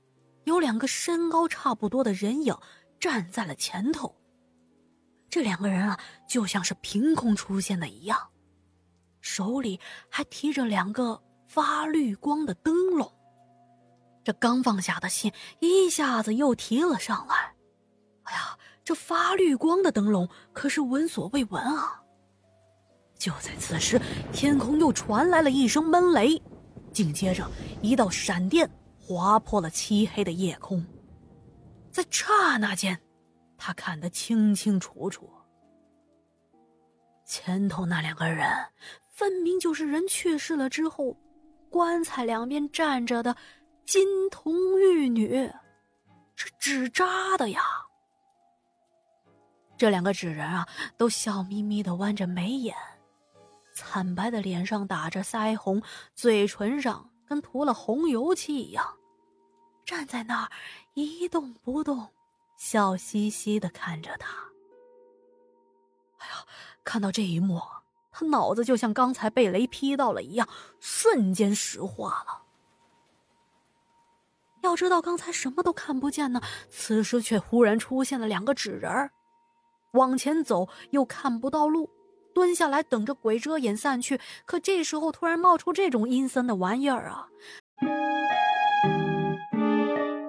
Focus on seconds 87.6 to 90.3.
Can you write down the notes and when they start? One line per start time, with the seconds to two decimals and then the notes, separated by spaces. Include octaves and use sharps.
87.82 C#4 D#4 D5 G#5
88.30 D#5 F5 F#5
88.84 E2 D#3 G3
89.53 A3 D4 G#4 D5
89.96 D#5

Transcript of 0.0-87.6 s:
有两个身高差不多的人影站在了前头。这两个人啊，就像是凭空出现的一样，手里还提着两个发绿光的灯笼。这刚放下的心一下子又提了上来。这发绿光的灯笼可是闻所未闻啊！就在此时，天空又传来了一声闷雷。紧接着，一道闪电划破了漆黑的夜空，在刹那间，他看得清清楚楚。前头那两个人，分明就是人去世了之后，棺材两边站着的金童玉女，是纸扎的呀。这两个纸人啊，都笑眯眯的弯着眉眼。惨白的脸上打着腮红，嘴唇上跟涂了红油漆一样，站在那儿一动不动，笑嘻嘻的看着他。哎呀，看到这一幕，他脑子就像刚才被雷劈到了一样，瞬间石化了。要知道刚才什么都看不见呢，此时却忽然出现了两个纸人儿，往前走又看不到路。蹲下来等着鬼遮眼散去，可这时候突然冒出这种阴森的玩意儿啊！